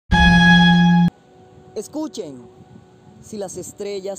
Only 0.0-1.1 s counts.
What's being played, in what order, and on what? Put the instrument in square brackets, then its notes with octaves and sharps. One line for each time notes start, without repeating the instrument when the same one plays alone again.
[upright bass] F3 [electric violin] G#5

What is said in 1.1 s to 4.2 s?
Escuchen, si las estrellas